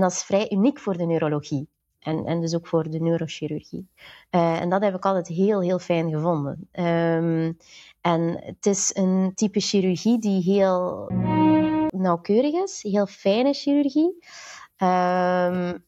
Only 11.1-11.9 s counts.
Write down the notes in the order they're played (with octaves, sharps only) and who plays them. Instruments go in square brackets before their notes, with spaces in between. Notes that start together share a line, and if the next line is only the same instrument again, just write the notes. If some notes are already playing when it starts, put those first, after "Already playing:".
Already playing: [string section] A#1 G#2 F#3
D#4